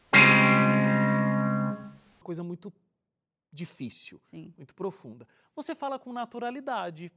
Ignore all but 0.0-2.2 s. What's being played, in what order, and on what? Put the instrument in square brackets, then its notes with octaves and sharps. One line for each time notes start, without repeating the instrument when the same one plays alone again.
[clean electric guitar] C#3 G3 G#3 C4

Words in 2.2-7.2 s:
coisa muito difícil, Sim. muito profunda. Você fala com naturalidade,